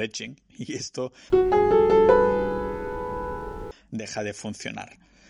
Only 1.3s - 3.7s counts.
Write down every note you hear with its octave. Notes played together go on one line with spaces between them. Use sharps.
F#4
G#4
A4
A4
B4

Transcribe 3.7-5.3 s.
deja de funcionar.